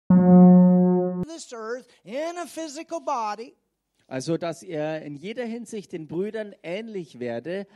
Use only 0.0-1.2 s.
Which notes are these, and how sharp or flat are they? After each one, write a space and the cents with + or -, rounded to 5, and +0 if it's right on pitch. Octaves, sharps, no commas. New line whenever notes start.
F#3 -40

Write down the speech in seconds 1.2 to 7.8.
this earth in a physical body. Also, dass er in jeder Hinsicht den Brüdern ähnlich werde.